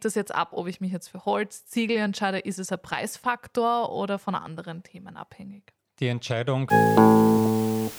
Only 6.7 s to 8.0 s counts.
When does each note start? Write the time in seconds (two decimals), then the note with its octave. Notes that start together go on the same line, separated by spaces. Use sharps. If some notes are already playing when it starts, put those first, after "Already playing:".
Already playing: A1 G#5
6.97 A2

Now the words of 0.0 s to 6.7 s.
das jetzt ab, ob ich mich jetzt für Holz, Ziegel entscheide? Ist es ein Preisfaktor oder von anderen Themen abhängig? Die Entscheidung